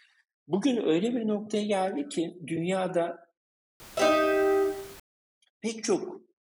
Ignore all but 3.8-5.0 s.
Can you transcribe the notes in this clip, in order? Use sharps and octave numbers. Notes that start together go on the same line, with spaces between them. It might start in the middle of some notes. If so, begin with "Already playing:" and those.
D#4 G4 E5